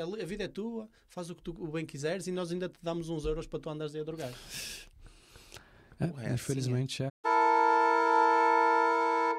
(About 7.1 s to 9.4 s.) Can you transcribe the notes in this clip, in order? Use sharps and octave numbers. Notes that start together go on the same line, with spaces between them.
E4 A4 A#4 A5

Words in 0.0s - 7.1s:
a vida é tua, faz o que tu bem quiseres e nós ainda te damos uns euros para tu andares a drogar. É, é, infelizmente assim, é.